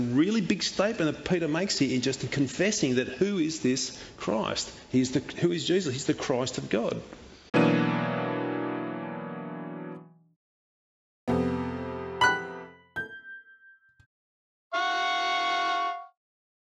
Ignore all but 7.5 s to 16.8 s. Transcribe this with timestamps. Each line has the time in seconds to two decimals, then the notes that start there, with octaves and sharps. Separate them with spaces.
7.54 B2 E3 F#3 A#3 D4 D#7
11.28 F2 C3 B3
12.21 B5 F#6
12.96 G6
14.74 F5 F#5 C#6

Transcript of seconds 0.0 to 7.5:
really big statement that Peter makes here in just confessing that who is this Christ? He is the, who is Jesus? He's the Christ of God.